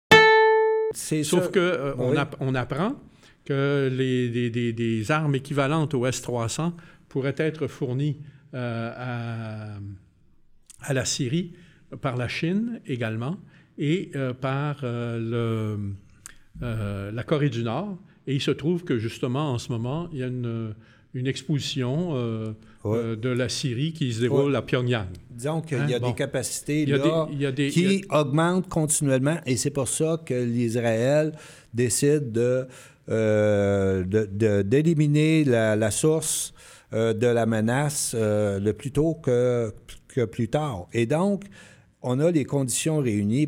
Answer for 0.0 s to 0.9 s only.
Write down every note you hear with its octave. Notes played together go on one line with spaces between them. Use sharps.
A4